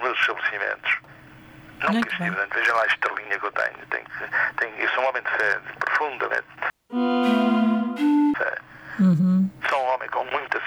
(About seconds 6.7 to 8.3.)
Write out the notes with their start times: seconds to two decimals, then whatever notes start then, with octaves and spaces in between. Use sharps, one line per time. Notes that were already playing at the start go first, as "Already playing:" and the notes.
6.93 B3 F4
7.24 A3
7.98 D4